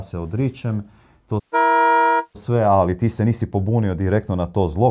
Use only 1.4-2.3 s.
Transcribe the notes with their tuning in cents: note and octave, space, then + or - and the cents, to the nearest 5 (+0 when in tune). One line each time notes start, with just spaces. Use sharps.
E4 +0 A#4 +25